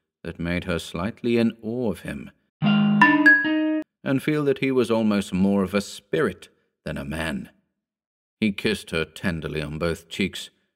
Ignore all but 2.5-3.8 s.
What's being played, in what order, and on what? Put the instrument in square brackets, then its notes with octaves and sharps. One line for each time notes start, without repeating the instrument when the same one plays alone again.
[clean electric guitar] D#3 G#3 F5
[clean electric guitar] D4 D#4 [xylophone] B5 A6
[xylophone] G#6
[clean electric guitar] D#4